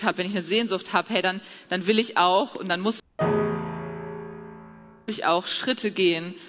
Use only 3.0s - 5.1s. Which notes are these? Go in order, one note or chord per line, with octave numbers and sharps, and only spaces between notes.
A1 E2 C#3 D#5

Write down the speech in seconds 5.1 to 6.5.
ich auch Schritte gehen,